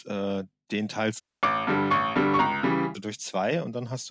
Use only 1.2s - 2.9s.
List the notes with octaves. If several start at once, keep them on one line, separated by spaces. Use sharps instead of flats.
A1 D6
G2 D3 G3
A1 C#6
G2 D3 G3
C#6
C#2 A#5
C#3 E3 G3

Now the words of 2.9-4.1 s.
du durch zwei und dann hast